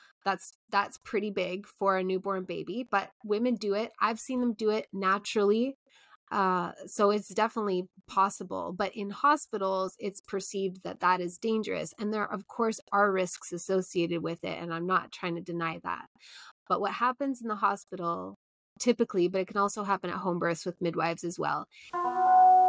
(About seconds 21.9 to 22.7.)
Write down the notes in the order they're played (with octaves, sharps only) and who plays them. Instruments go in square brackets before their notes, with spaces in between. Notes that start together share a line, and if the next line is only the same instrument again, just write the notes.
[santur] F4
B3
F#4
D4